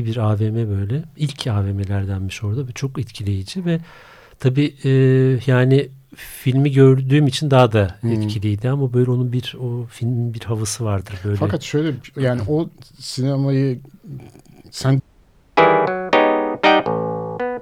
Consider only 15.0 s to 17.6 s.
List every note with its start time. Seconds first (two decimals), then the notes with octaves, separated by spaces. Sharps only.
15.57 D#3 E3 G3 E4 G#4
15.87 F#3
16.13 G#3 B3 D#4 G4 C#5
16.63 G3 D#4 G4 D#5 F#5 G5
16.86 A1
17.40 B3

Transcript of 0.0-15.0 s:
bir AVM böyle. İlk AVM'lerdenmiş orada çok etkileyici ve tabii e, yani filmi gördüğüm için daha da Hı. etkiliydi ama böyle onun bir o filmin bir havası vardır böyle. Fakat şöyle yani o sinemayı sen